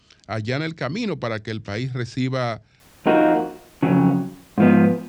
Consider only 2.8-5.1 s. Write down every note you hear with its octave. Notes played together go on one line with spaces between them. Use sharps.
F2 F3 A#3 D#4 F#4
F2 C#3 F#3
G#2 F3 B3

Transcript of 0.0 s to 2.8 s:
allana el camino para que el país reciba